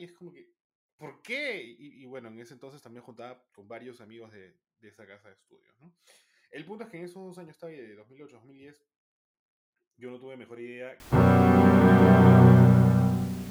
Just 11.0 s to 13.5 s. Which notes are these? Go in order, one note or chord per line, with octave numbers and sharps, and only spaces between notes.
F#2 B2 G3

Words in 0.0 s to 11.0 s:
es como que, ¿por qué? Y, bueno, en ese entonces también juntaba con varios amigos de, de esa casa de estudios, ¿no? El punto es que en esos dos años estaba de 2008 2010 yo no tuve mejor idea